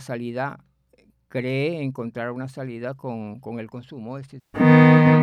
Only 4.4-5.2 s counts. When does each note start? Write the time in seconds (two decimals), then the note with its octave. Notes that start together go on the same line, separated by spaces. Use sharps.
4.57 D#3 B3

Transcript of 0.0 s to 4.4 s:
salida, cree encontrar una salida con, el consumo de este